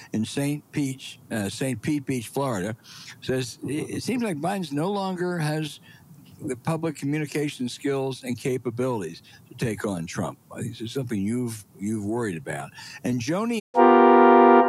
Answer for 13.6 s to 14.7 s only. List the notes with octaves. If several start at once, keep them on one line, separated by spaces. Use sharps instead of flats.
B3 F4 G4 A#4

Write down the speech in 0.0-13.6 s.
in St. Pete, uh, St. Pete Beach, Florida, says it seems like Biden's no longer has the public communication skills and capabilities to take on Trump. This is something you've you've worried about. And Joni